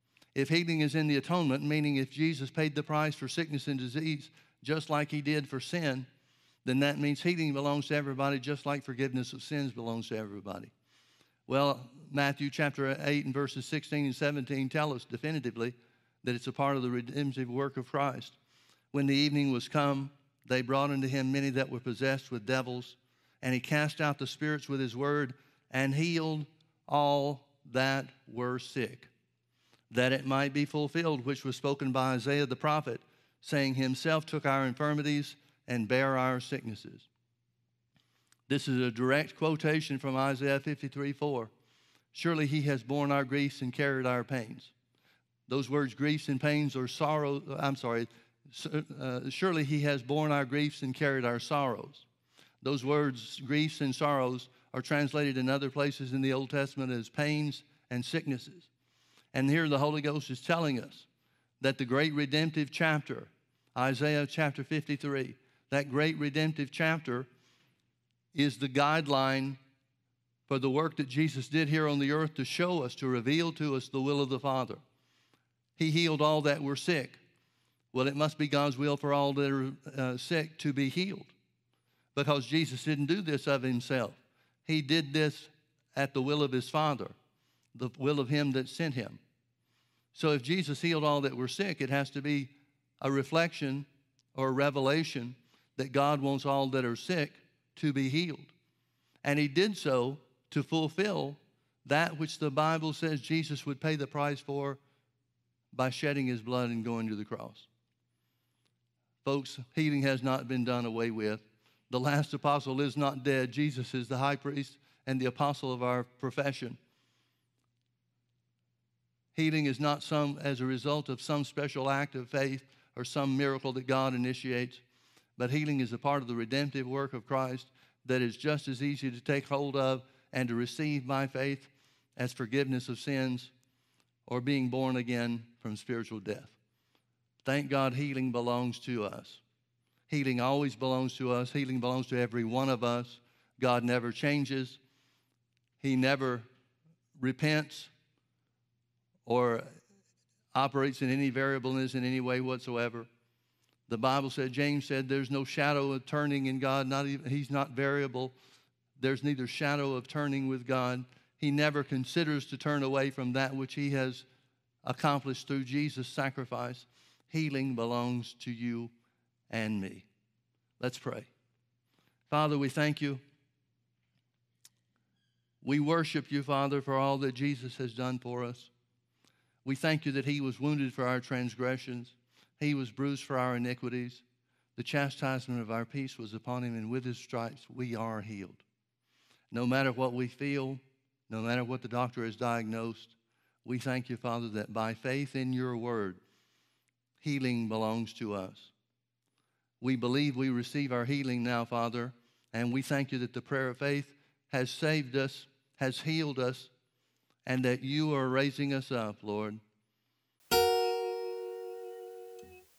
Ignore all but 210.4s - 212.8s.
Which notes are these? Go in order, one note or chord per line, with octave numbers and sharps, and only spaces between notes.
F#4 A#4